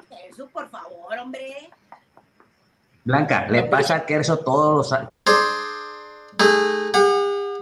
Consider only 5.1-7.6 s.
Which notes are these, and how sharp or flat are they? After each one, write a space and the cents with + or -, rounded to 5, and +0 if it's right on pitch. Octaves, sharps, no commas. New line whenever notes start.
D4 +25 G#4 +20 C5 +10
A3 -25 D#4 +0 G#4 -30
G4 +45 F#5 -10